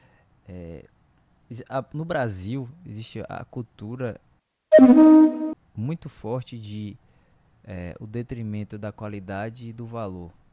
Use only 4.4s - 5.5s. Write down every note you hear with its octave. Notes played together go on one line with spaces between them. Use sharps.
D#5
C4
B3
D#4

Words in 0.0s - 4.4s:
é, a, no Brasil existe a cultura